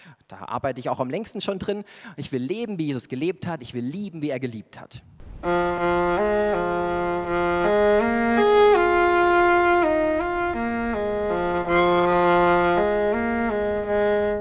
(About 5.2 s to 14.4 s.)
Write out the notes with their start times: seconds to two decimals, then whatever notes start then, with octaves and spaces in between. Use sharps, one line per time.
5.45 F3
5.81 F3
6.18 G#3
6.54 F3
7.27 F3
7.64 G#3
8.01 A#3
8.37 G#4
8.74 F4
9.84 D#4
10.20 F4
10.57 A#3
10.94 G#3
11.30 F3
11.68 F3
12.77 G#3
13.14 A#3
13.50 G#3
13.87 G#3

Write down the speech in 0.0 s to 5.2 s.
Da arbeite ich auch am längsten schon drin. Ich will leben, wie Jesus gelebt hat. Ich will lieben, wie er geliebt hat.